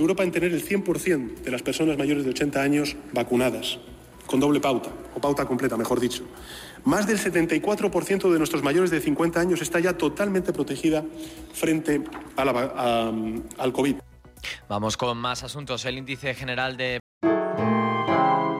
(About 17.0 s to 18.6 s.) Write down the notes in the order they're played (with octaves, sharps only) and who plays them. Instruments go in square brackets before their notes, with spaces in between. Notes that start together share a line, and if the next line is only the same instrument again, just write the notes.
[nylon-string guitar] D#3 F#3 [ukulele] E4 G#4 A4
[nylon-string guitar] A#2 D#3 A3 [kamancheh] G4 C6
[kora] C#3 G#3 C4 [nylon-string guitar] E3 E4 [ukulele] G5 B5